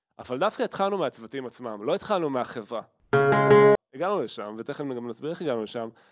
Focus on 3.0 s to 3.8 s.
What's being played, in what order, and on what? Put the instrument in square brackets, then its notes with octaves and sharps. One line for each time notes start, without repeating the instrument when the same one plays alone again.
[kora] C#3
G#3
G#3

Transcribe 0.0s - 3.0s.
אבל דווקא התחלנו מהצוותים עצמם, לא התחלנו מהחברה.